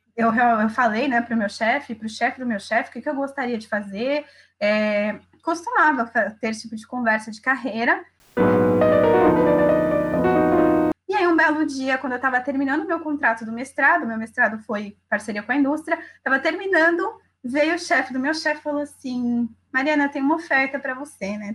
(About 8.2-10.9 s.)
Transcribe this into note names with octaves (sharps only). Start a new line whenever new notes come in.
A#1 G#2 F#3 B3 B4
D#5
D5
A#4
F#4
F4
D2 D3 F3 B3 D#4
B4
D5
D5
D#5
D5
F2 F3 B3 D#5
F#4
D#4
F4
D#4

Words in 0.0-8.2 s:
eu, eu falei né, para o meu chefe, para o chefe do meu chefe, o que, que eu gostaria de fazer. É, costumava ter esse tipo de conversa de carreira.